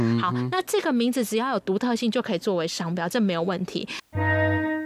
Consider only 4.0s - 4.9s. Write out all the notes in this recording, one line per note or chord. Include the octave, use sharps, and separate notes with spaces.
G2 D#4